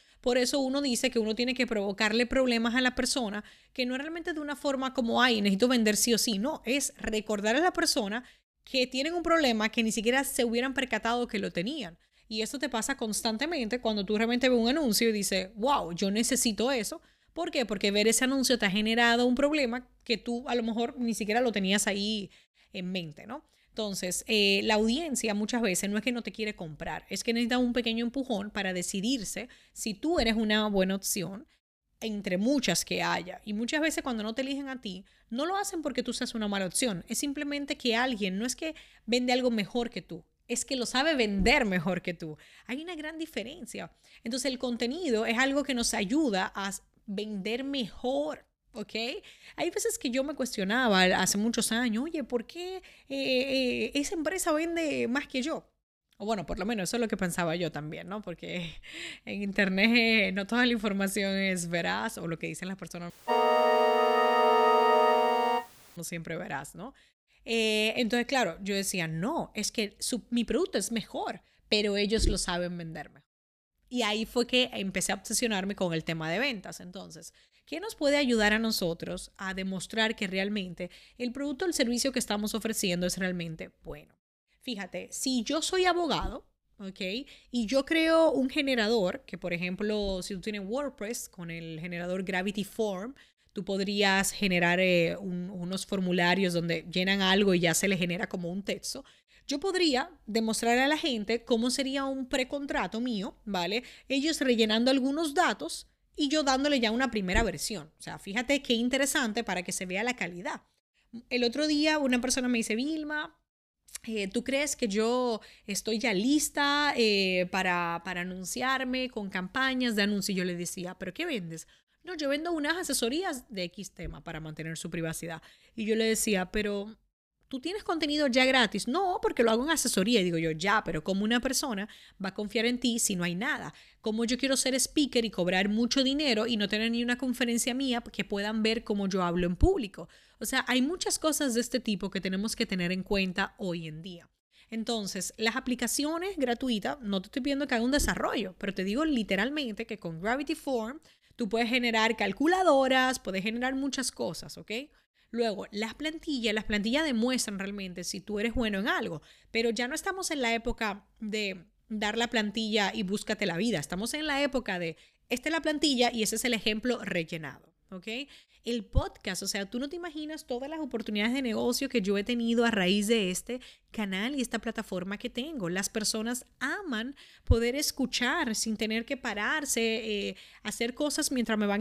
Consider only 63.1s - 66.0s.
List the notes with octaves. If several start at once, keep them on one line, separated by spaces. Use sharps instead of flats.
A#3 B3 A4 D#5 A#5